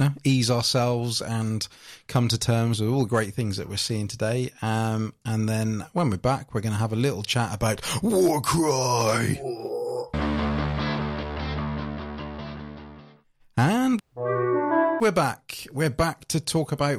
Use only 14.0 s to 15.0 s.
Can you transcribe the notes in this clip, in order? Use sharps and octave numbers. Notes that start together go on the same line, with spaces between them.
B2
G4
F#4
D4
E4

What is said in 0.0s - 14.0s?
know, ease ourselves and come to terms with all the great things that we're seeing today. Um, and then when we're back, we're going to have a little chat about Warcry. And